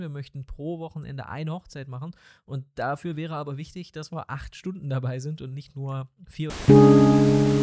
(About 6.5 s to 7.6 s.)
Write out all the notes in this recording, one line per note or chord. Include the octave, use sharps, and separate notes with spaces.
C#3 G#3 D4 G#4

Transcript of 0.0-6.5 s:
Wir möchten pro Wochenende eine Hochzeit machen. Und dafür wäre aber wichtig, dass wir acht Stunden dabei sind und nicht nur vier